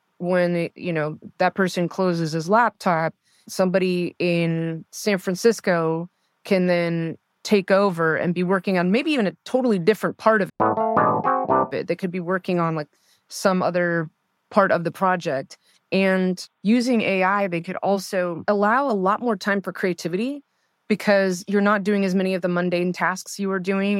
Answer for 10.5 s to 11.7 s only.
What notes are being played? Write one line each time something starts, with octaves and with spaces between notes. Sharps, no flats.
A2 G#3 B3
A3 F5
A1 B2 G#3 D4
C4 F#4 G#4
C2 C3 D4 B4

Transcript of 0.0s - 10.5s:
when, you know, that person closes his laptop, somebody in San Francisco can then take over and be working on maybe even a totally different part of